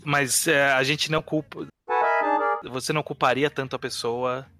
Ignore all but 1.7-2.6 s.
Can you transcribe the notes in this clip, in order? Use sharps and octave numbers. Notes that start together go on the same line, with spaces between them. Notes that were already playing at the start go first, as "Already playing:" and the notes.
F#4 A4 B4 F#5 G#5 A5
A#4 D#5 E5 G#5 B5
D4 D#4 G#4 A5
G#4 A#4 D5